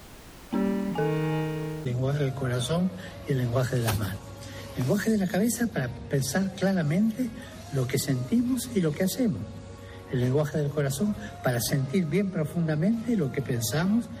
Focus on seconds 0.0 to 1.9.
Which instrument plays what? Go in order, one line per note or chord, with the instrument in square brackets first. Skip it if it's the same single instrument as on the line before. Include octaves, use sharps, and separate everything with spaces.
[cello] G3 [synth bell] A#3 C#4 G4
[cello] D#3 [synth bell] A4 G#5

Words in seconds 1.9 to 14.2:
lenguaje del corazón y el lenguaje de las manos. El lenguaje de la cabeza para pensar claramente lo que sentimos y lo que hacemos. El lenguaje del corazón para sentir bien profundamente lo que pensamos